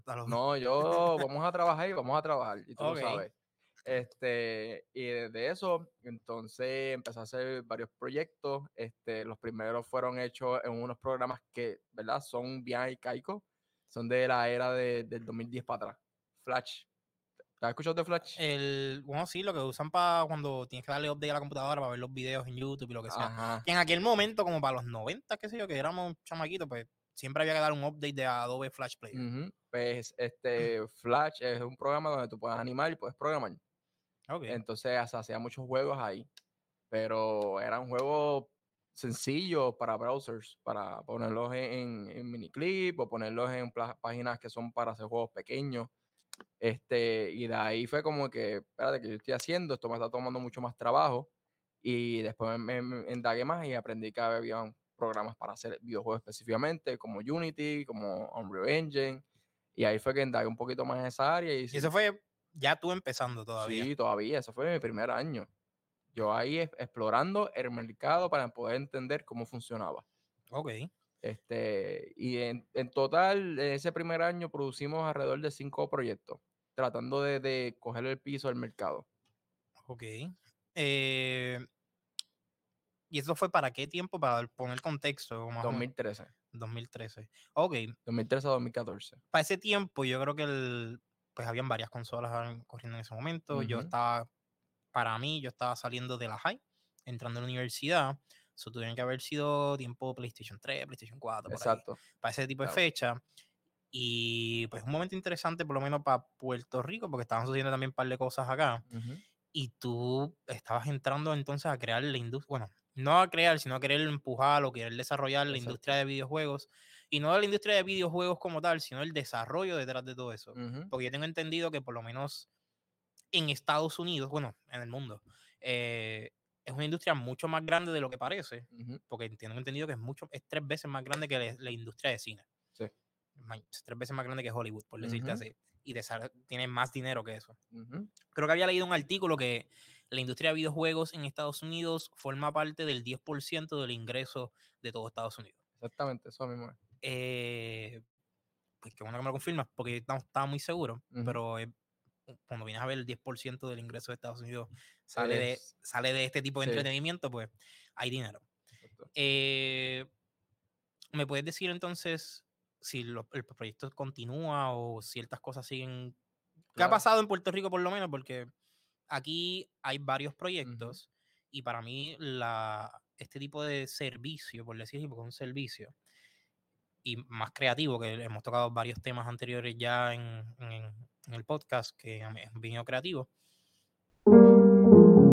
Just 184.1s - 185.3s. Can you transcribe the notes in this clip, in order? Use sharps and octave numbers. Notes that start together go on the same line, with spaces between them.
G#3
G3 A#3
A#3
F3 G#3
C#3